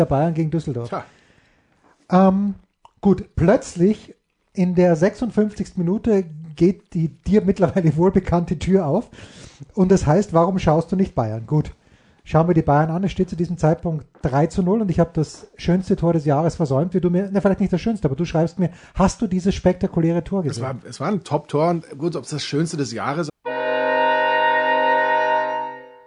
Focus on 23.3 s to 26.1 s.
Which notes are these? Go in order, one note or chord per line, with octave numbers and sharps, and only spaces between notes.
C3 C4 D#4 B4 A5 A#5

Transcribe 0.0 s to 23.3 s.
der Bayern gegen Düsseldorf. Ähm, gut, plötzlich in der 56. Minute geht die dir mittlerweile wohlbekannte Tür auf und das heißt, warum schaust du nicht Bayern? Gut, schauen wir die Bayern an, es steht zu diesem Zeitpunkt 3 zu 0 und ich habe das schönste Tor des Jahres versäumt, wie du mir, na vielleicht nicht das schönste, aber du schreibst mir, hast du dieses spektakuläre Tor es gesehen? war, es war ein Top-Tor. und Gut, ob es das schönste des Jahres,